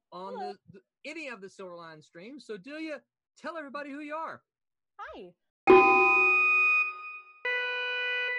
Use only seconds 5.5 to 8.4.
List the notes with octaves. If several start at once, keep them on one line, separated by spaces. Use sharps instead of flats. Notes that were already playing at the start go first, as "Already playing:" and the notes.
F#4 G5 D#6
B4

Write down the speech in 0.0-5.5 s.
on the, the any of the Silverline streams. So, Delia, tell everybody who you are. Hi.